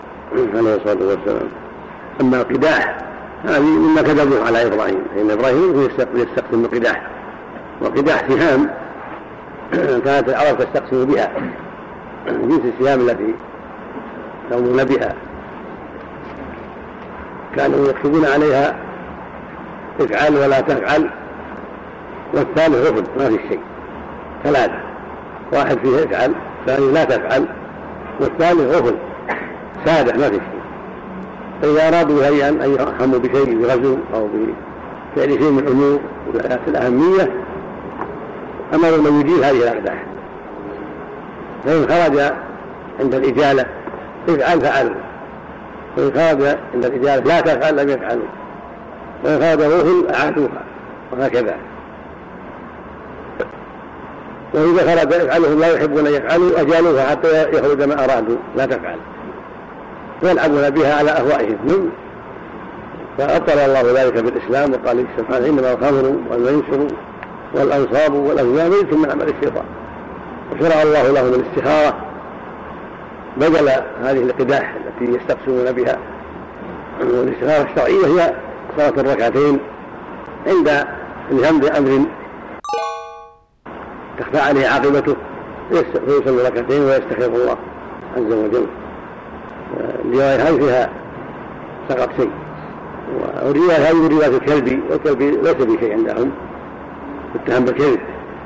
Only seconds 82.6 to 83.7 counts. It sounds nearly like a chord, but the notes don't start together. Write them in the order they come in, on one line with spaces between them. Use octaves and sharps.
D6 G#5 A#4 E5 C#6